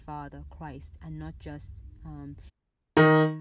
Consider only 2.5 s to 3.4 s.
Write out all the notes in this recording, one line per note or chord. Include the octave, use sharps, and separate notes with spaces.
D#3 D#4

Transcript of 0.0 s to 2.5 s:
Father, Christ, and not just, um,